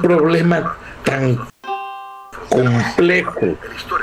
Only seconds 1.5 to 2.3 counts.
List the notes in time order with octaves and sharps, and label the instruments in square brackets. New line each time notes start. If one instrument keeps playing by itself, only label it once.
[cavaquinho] G4 C5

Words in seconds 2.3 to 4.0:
complejo